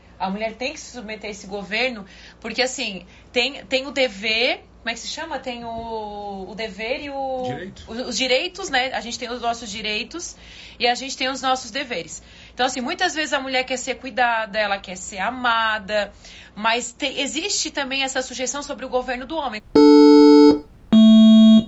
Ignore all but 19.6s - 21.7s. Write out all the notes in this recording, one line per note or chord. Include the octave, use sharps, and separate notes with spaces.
D4 A4
A3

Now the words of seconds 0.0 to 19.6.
A mulher tem que se submeter a esse governo, porque assim, tem, tem o dever, como é que se chama? Tem o, o dever e o. Direito. Os, os direitos, né? A gente tem os nossos direitos e a gente tem os nossos deveres. Então, assim, muitas vezes a mulher quer ser cuidada, ela quer ser amada, mas te- existe também essa sujeição sobre o governo do homem.